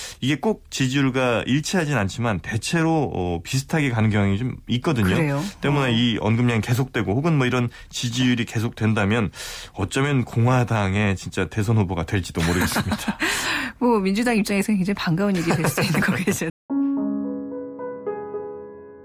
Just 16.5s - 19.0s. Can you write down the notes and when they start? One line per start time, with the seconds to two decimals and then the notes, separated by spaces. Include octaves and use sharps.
16.70 C#4
16.97 G#3
17.24 B4
17.51 B4
17.79 B4
18.06 G#4
18.34 G#4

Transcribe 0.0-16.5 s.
이게 꼭 지지율과 일치하진 않지만 대체로 어 비슷하게 가는 경향이 좀 있거든요. 그래요? 때문에 어. 이 언급량이 계속되고 혹은 뭐 이런 지지율이 계속된다면 어쩌면 공화당의 진짜 대선 후보가 될지도 모르겠습니다. 뭐 민주당 입장에서는 굉장히 반가운 일이 될 수 있는 거겠죠.